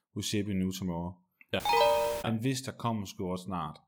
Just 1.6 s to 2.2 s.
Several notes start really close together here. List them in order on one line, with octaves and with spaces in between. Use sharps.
G#5 A#5 A#4 B5 D5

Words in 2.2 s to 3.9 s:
Han vidste, der kom måske også snart.